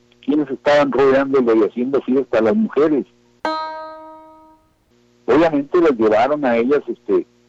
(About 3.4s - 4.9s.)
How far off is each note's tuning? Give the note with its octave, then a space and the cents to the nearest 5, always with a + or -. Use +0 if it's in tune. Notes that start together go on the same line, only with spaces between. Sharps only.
D#4 +20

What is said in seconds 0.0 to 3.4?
quienes estaban rodeándolo y haciendo fiesta a las mujeres.